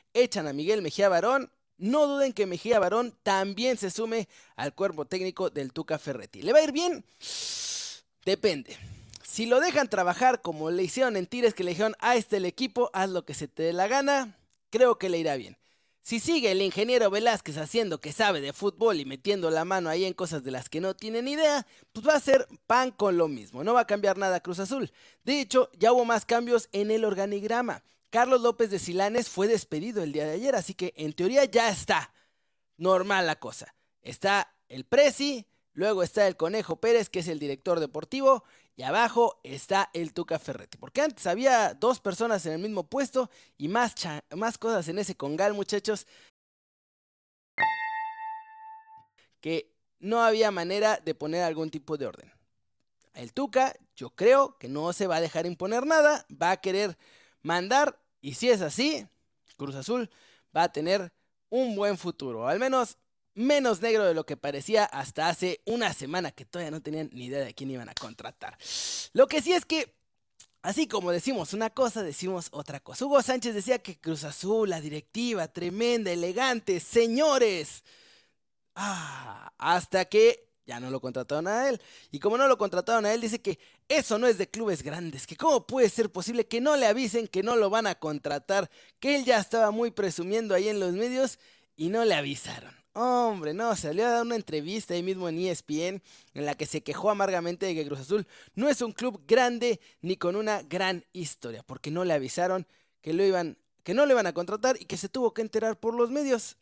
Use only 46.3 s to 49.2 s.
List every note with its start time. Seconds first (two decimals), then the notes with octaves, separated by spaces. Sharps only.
47.58 A5 A#6 C7